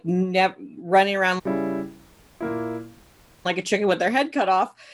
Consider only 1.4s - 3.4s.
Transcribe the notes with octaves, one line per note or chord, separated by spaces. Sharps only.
C#3 G3 C#4 E4
A#2 A#3 E4